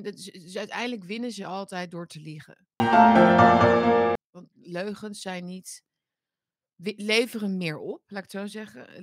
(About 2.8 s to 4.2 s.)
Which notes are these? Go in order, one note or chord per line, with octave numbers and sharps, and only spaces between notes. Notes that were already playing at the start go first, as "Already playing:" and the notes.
Already playing: A#2 G5 A#5
A3 F5 A5
F3 E5 G5
A#2 D5 F5
A#2 A#4 D5
A#3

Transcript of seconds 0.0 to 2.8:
Dus uiteindelijk winnen ze altijd door te liegen.